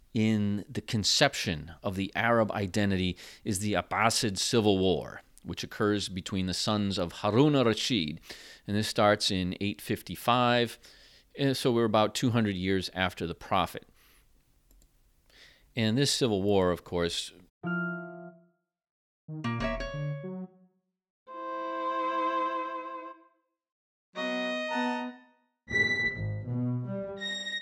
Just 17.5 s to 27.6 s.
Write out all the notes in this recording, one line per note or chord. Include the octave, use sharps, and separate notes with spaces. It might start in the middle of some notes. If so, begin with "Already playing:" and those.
F3 E4 F6
D#3
A#2 A#3
E1 A#3 C#5 E5
C#5
D3
F#3
E4 C5
F#3 B3 D#5
B3 F#5 A5 A#5
B6
G#1
B2
G3
A#6